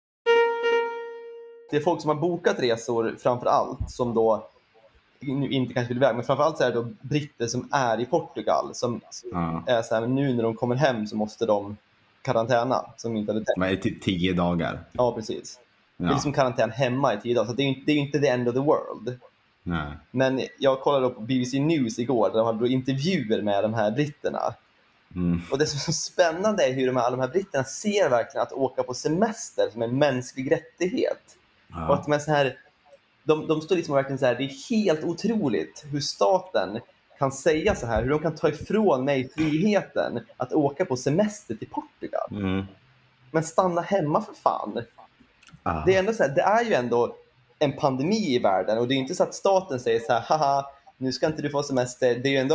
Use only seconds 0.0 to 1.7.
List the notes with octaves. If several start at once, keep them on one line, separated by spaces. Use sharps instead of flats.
A#4
A#4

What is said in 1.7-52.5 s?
Det är folk som har bokat resor framför allt som då inte kanske vill iväg, men framför allt så är det då britter som är i Portugal som Ja. är så här, nu när de kommer hem så måste de karantäna som inte hade tänkt. Men är det typ tio dagar? Ja, precis. Det är Ja. liksom karantän hemma i tio dagar, så det är inte, det är inte the end of the world. Nej. Men jag kollade på BBC News igår där de hade intervjuer med de här britterna. Mm. Och det som är så spännande är hur de här, alla de här britterna ser verkligen att åka på semester som en mänsklig rättighet. Och att Ja. de är så här, de, de står liksom verkligen så här, det är helt otroligt hur staten kan säga så här, hur de kan ta ifrån mig friheten att åka på semester till Portugal. Mm. Men stanna hemma för fan. Ah. Det är, ändå så här, det är ju ändå en pandemi i världen och det är inte så att staten säger så här, haha, nu ska inte du få semester. Det är ju ändå